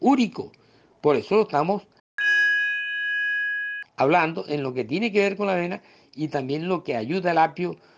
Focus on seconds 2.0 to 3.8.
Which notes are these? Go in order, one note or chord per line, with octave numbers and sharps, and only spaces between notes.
G#6 D#7 F#7